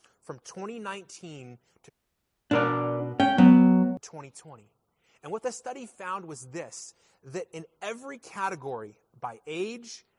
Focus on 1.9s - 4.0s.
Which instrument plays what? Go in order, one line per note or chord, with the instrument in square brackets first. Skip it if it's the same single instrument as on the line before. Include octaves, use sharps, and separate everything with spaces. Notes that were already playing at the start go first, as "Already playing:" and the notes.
[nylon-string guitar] B2 [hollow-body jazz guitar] D4 A#4 D5
[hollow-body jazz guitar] C#4 [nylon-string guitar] G5
[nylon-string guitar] F#3 [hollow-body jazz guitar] B3